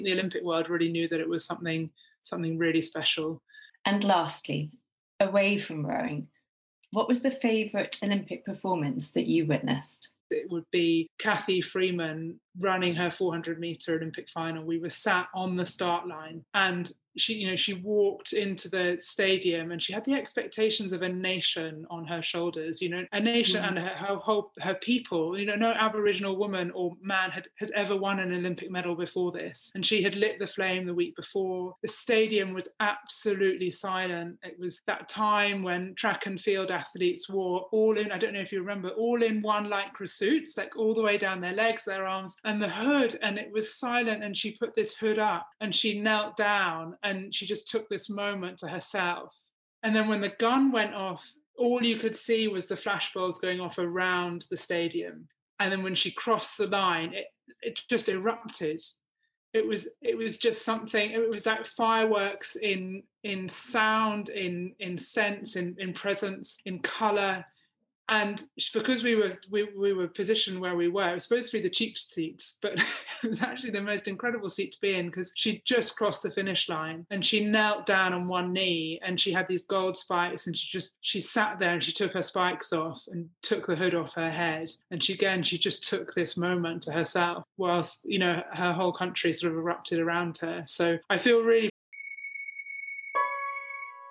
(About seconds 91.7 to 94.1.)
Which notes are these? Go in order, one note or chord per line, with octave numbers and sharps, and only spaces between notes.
C#7
C#5 B5 C#6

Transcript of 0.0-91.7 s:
the olympic world really knew that it was something something really special. And lastly away from rowing what was the favorite olympic performance that you witnessed it would be Cathy Freeman running her 400 meter Olympic final. We were sat on the start line and she you know she walked into the stadium and she had the expectations of a nation on her shoulders you know a nation mm-hmm. and her, her whole her people you know no aboriginal woman or man had has ever won an olympic medal before this and she had lit the flame the week before the stadium was absolutely silent it was that time when track and field athletes wore all in i don't know if you remember all in one lycra suits like all the way down their legs their arms and the hood and it was silent and she put this hood up and she knelt down and she just took this moment to herself. And then when the gun went off, all you could see was the flashbulbs going off around the stadium. And then when she crossed the line, it, it just erupted. It was it was just something. It was like fireworks in in sound, in in sense, in in presence, in color and because we were we, we were positioned where we were, it was supposed to be the cheap seats, but it was actually the most incredible seat to be in because she just crossed the finish line and she knelt down on one knee and she had these gold spikes and she just she sat there and she took her spikes off and took the hood off her head and she again she just took this moment to herself whilst you know her whole country sort of erupted around her. So I feel really